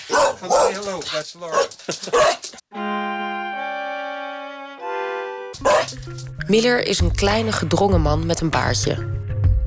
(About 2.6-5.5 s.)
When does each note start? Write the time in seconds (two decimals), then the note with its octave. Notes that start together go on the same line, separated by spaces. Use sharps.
2.74 G#3 F4 G5
3.55 C#4 D5
4.81 F4 G4 B4 A5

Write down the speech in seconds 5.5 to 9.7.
Miller is een kleine gedrongen man met een baardje.